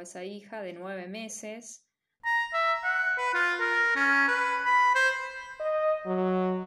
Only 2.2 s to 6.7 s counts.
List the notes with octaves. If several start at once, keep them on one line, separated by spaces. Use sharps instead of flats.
A#5
E5
F#5
B4
F4
A#4
C#4
B4
B5
C5
D#5
F#3